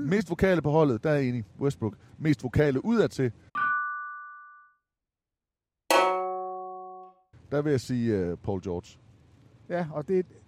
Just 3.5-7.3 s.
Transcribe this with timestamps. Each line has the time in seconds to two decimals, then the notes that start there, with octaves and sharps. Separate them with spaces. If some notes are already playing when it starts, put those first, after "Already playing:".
3.55 D6 F#6
5.90 F#3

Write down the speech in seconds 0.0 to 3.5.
Mest vokale på holdet, der er jeg enig. Westbrook. Mest vokale udadtil,